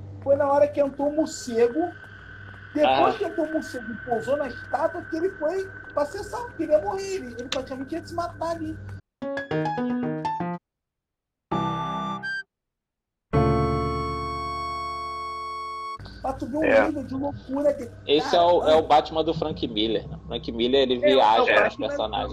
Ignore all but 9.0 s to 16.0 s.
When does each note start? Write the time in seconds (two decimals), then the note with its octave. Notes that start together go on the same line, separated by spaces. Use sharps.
9.22 C#4
9.37 G#6
9.51 D#3
9.65 G#5
9.77 B3
9.90 B3
10.03 D#3
10.25 A5
10.40 F3
11.51 C2 E3 A5 D6
12.23 G6
13.33 D2 A#2 C#3 A3 F4 C#6